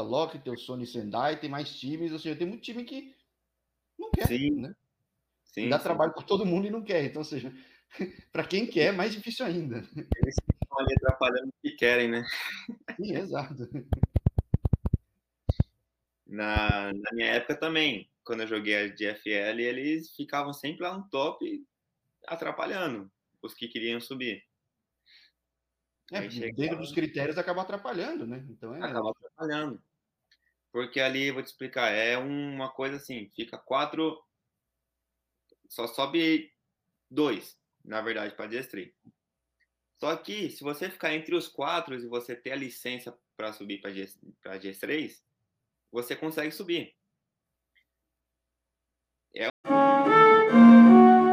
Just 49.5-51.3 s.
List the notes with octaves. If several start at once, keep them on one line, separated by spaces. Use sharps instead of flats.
C#4
A4
A#3 C5
F#4